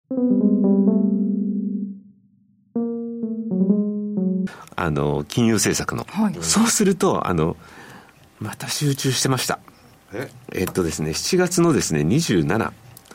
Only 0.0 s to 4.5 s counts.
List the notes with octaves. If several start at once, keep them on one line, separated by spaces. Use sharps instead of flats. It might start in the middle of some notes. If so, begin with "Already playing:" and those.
C4
B3
G3
G#3
G3
A3
A#3
A3
F#3
G3
G#3
F#3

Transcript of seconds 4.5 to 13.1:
あの、金融政策の。はいそうすると、あの、また集中してました。え？っとですね、7月のですね、27。